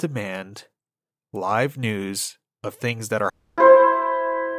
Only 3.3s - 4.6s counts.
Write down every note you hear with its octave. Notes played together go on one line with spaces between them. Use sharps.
E4 C5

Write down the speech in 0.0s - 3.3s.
demand live news of things that are